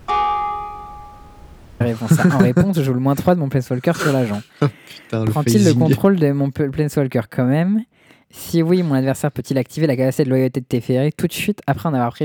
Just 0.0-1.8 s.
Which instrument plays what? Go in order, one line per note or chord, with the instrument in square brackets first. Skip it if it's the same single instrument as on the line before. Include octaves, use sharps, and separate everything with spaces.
[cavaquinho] F#4 G#4 [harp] D6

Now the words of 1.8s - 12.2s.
répondre. Ça, En réponse, je joue le moins 3 de mon Planeswalker sur l'agent. Le Prend-il le contrôle de mon Pl- Planeswalker quand même? Si oui, mon adversaire peut-il activer la capacité de loyauté de Teferi tout de suite après en avoir pris